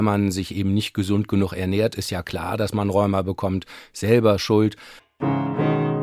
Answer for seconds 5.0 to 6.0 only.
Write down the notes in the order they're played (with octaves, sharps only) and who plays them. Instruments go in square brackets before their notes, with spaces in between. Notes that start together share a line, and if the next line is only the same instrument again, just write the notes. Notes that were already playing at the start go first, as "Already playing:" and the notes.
[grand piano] G#2 E3 G#3 [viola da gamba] C#3
[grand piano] B2 G#3 C#4 [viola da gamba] D#3